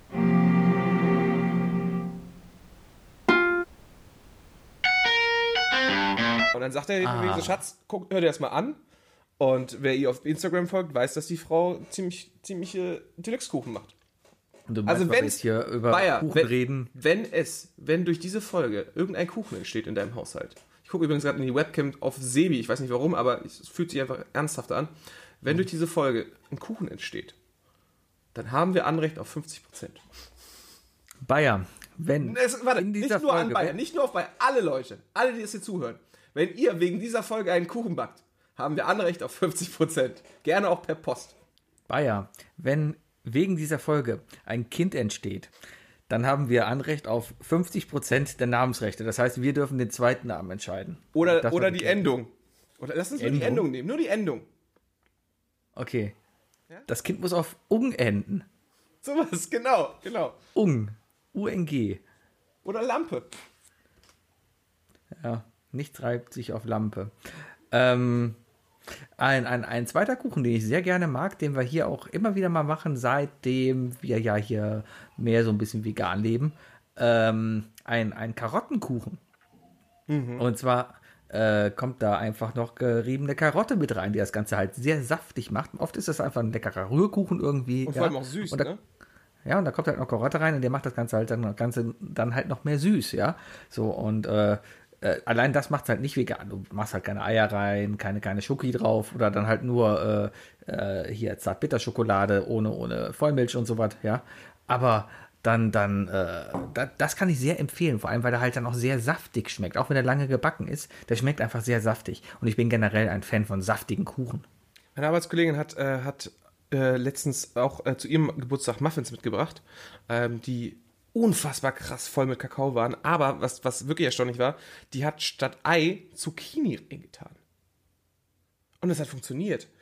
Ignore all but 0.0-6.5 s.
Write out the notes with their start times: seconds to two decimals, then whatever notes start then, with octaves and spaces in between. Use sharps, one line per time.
0.13 C3 F3 F#3 A#3 G4
3.28 F4
4.85 F#5
5.06 A#4
5.56 F#5
5.72 C4
5.88 G2
6.18 A#2
6.39 E5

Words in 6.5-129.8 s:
Und dann sagt er wegen so, Ah. Schatz, guck, hör dir das mal an. Und wer ihr auf Instagram folgt, weiß, dass die Frau ziemlich, ziemliche Deluxe-Kuchen macht. Und du meinst, Also wenn jetzt hier über Bayer, Kuchen wenn, reden. wenn es, wenn durch diese Folge irgendein Kuchen entsteht in deinem Haushalt. Ich gucke übrigens gerade in die Webcam auf Sebi, ich weiß nicht warum, aber es fühlt sich einfach ernsthaft an. Wenn durch diese Folge ein Kuchen entsteht, dann haben wir Anrecht auf 50 Prozent. Bayer, wenn Es, warte, in nicht dieser nur an Folge, Bayern, nicht nur auf Bayern, alle Leute, alle, die jetzt hier zuhören. Wenn ihr wegen dieser Folge einen Kuchen backt, haben wir Anrecht auf 50 Prozent. Gerne auch per Post. Bayer, wenn wegen dieser Folge ein Kind entsteht, dann haben wir Anrecht auf 50% der Namensrechte. Das heißt, wir dürfen den zweiten Namen entscheiden. Oder, oder die. Endung. Oder lass uns nur die Endung? Endung nehmen, nur die Endung. Okay. Das Kind muss auf Ung enden. Sowas, genau, genau. Ung. UNG. Oder Lampe. Ja, nichts reibt sich auf Lampe. Ähm, ein, ein, ein zweiter Kuchen, den ich sehr gerne mag, den wir hier auch immer wieder mal machen, seitdem wir ja hier mehr so ein bisschen vegan leben. Ähm, ein, ein Karottenkuchen. Und zwar äh, kommt da einfach noch geriebene Karotte mit rein, die das Ganze halt sehr saftig macht. Oft ist das einfach ein leckerer Rührkuchen irgendwie. Und vor allem auch süß, und da, ne? Ja, und da kommt halt noch Karotte rein und der macht das Ganze halt dann, das Ganze dann halt noch mehr süß, ja. So, und äh, äh, allein das macht halt nicht vegan. Du machst halt keine Eier rein, keine, keine Schoki drauf oder dann halt nur äh, äh, hier Zartbitterschokolade ohne, ohne Vollmilch und so was, ja. Aber dann, dann, äh, da, das kann ich sehr empfehlen, vor allem, weil er halt dann auch sehr saftig schmeckt, auch wenn er lange gebacken ist. Der schmeckt einfach sehr saftig. Und ich bin generell ein Fan von saftigen Kuchen. Meine Arbeitskollegin hat, äh, hat äh, letztens auch äh, zu ihrem Geburtstag Muffins mitgebracht, ähm, die unfassbar krass voll mit Kakao waren. Aber was, was wirklich erstaunlich war, die hat statt Ei Zucchini reingetan. Und das hat funktioniert.